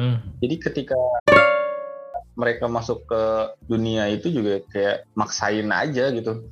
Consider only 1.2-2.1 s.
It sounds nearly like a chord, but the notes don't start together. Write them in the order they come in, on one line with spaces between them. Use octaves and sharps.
D5 C#5 F5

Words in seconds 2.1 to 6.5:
mereka masuk ke dunia itu juga kayak maksain aja gitu.